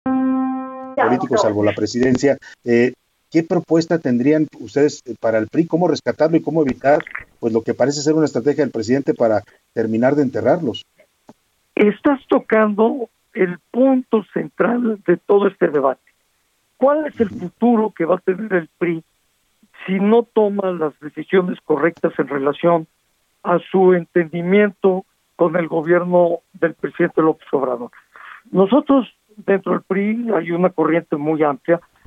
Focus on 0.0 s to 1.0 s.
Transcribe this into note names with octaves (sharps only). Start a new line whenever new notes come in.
C4